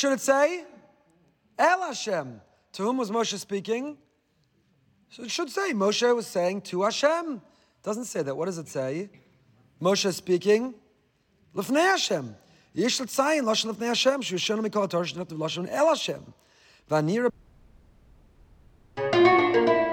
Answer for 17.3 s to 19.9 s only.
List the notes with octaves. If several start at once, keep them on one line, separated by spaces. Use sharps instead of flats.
C#3
F4
F#4
D4
A#3
E4